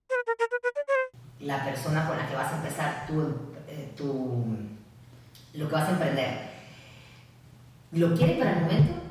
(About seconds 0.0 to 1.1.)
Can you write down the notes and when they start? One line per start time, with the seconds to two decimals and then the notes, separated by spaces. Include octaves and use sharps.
0.10 C5
0.15 B4
0.27 A#4
0.39 A#4
0.51 B4
0.63 B4
0.76 D5
0.88 C#5
0.95 C5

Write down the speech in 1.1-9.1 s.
la persona con la que vas a empezar tú, eh, lo que vas a emprender, ¿lo quiere para el momento